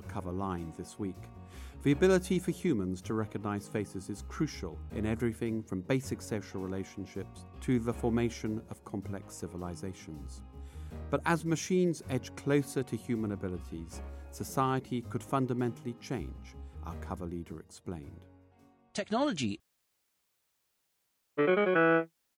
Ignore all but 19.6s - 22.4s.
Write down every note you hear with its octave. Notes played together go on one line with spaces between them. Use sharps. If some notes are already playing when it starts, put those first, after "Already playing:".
D3
F#3
G#3
F#3
E3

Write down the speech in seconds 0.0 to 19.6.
cover line this week. The ability for humans to recognize faces is crucial in everything from basic social relationships to the formation of complex civilizations. But as machines edge closer to human abilities, society could fundamentally change, our cover leader explained. Technology